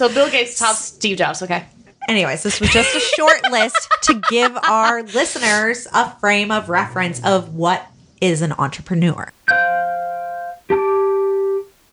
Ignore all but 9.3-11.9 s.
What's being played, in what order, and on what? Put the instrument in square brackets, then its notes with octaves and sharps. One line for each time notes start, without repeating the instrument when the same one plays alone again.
[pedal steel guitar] C5 F5 G5 F#6 G6
G4 A5 D6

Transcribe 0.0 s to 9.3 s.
So Bill Gates top Steve Jobs. Okay. Anyways, this was just a short list to give our listeners a frame of reference of what is an entrepreneur.